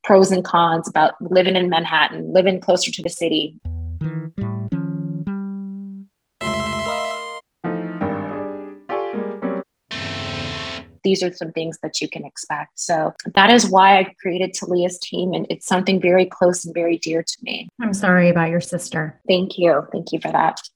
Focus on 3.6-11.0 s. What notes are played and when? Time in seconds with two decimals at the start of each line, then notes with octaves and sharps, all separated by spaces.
3.65 E2
4.01 D#3 E3
4.38 A2 G3
4.72 D#3 F3 C#4
5.27 G3
6.41 F1 C#2 E5 C6
6.86 A#4 D#5 F5 B5
7.64 E3 F3 A3 D#4
8.01 G#1 G2 D4 A#4 G5
8.31 G3 D4 G#4
8.89 F4 G4 A4 D5 G#5 C#6
9.13 G3 G#3 A#3
9.42 F#3 G3 A#3 C4 C#4
9.91 E2 G2 C#3 A3 C4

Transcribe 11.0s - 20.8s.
These are some things that you can expect. So that is why I created Talia's team. And it's something very close and very dear to me. I'm sorry about your sister. Thank you. Thank you for that.